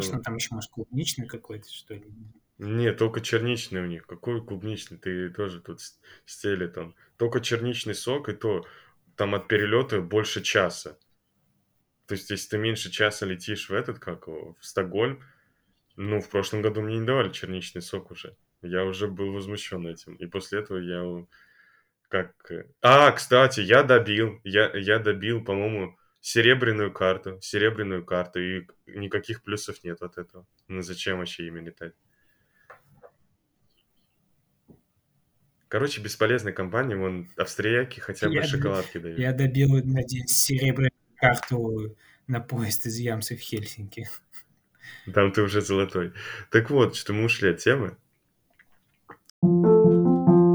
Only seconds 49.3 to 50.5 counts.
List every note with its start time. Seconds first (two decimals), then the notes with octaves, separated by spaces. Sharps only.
49.43 F3
49.64 A3
49.84 F3
50.05 C4
50.27 F3